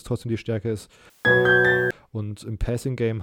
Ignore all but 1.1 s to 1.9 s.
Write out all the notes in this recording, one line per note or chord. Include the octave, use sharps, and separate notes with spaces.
B2 F#3 B3 G#6
G6
A6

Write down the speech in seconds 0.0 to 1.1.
trotzdem die Stärke ist.